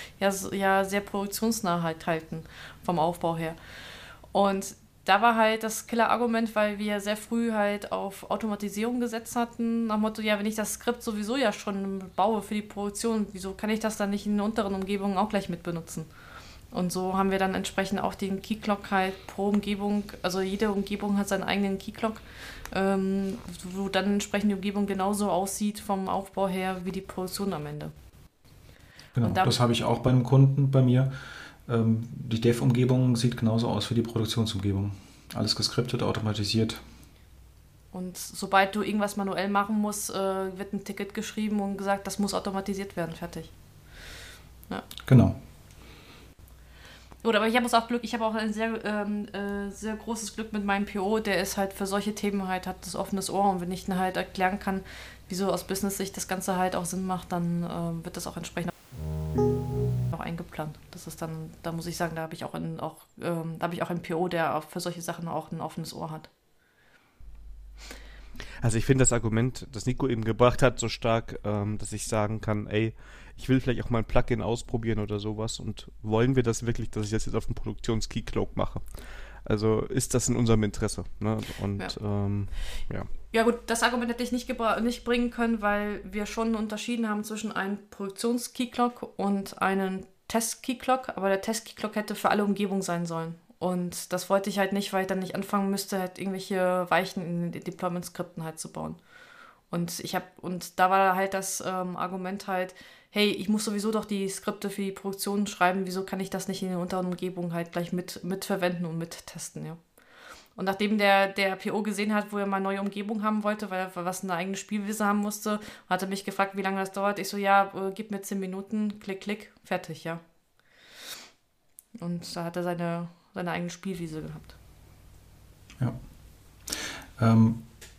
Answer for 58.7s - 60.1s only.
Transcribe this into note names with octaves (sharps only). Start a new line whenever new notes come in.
D#2
B2 G#4
B1